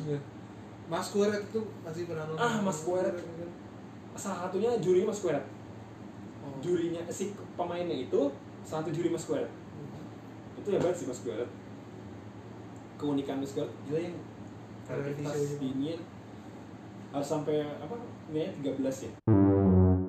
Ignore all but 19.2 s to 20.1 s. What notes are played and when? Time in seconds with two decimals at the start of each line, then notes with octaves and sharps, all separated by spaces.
19.27 A2
19.33 G2
19.65 F#2